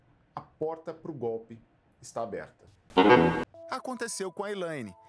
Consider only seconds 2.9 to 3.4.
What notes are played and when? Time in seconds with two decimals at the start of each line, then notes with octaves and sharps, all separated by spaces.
2.97 F#2
3.03 G#2
3.10 B2
3.16 E2